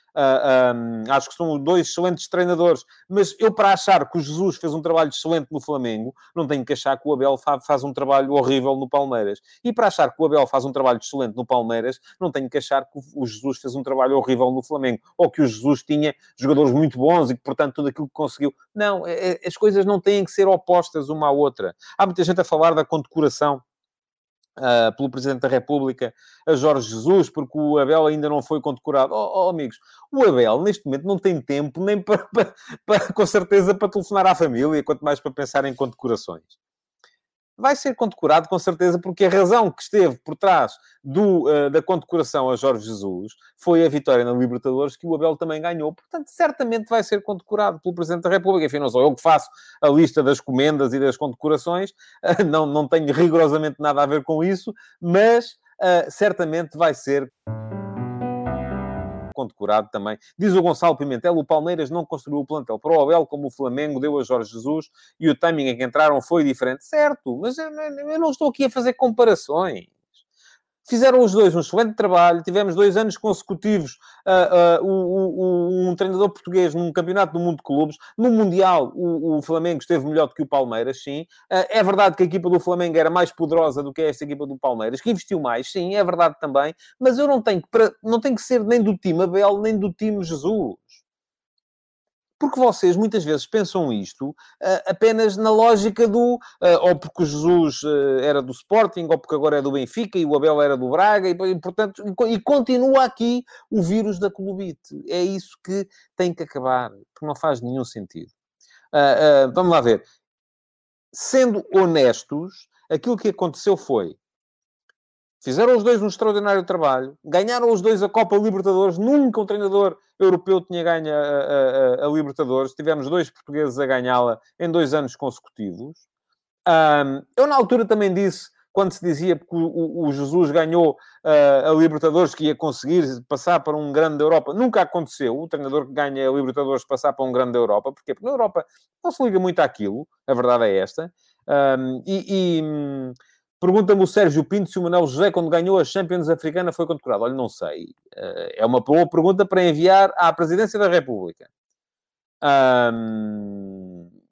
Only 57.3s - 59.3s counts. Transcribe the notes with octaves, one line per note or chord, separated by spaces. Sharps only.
A2
G3
B2
B3
C2
G3
F#1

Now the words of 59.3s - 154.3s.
condecorado também. Diz o Gonçalo Pimentel, o Palmeiras não construiu o plantel para o Abel como o Flamengo deu a Jorge Jesus e o timing em que entraram foi diferente. Certo, mas eu, eu não estou aqui a fazer comparações. Fizeram os dois um excelente trabalho, tivemos dois anos consecutivos uh, uh, um treinador português num campeonato do mundo de clubes. No Mundial, o, o Flamengo esteve melhor do que o Palmeiras, sim. Uh, é verdade que a equipa do Flamengo era mais poderosa do que esta equipa do Palmeiras, que investiu mais, sim, é verdade também. Mas eu não tenho que, não tenho que ser nem do time Abel, nem do time Jesus. Porque vocês muitas vezes pensam isto uh, apenas na lógica do uh, ou porque o Jesus uh, era do Sporting, ou porque agora é do Benfica e o Abel era do Braga, e, e portanto, e, e continua aqui o vírus da clubite. É isso que tem que acabar, porque não faz nenhum sentido. vamos lá ver. Sendo honestos, aquilo que aconteceu foi Fizeram os dois um extraordinário trabalho, ganharam os dois a Copa Libertadores. Nunca um treinador europeu tinha ganho a, a, a Libertadores. Tivemos dois portugueses a ganhá-la em dois anos consecutivos. Um, eu, na altura, também disse, quando se dizia que o, o Jesus ganhou uh, a Libertadores, que ia conseguir passar para um grande da Europa. Nunca aconteceu o treinador que ganha a Libertadores passar para um grande da Europa. Porquê? Porque na Europa não se liga muito àquilo, a verdade é esta. Um, e, e Pergunta-me o Sérgio Pinto se o Manuel José, quando ganhou a Champions Africana, foi condecorado. Olha, não sei. Eh, é uma boa pergunta para enviar à Presidência da República. Um,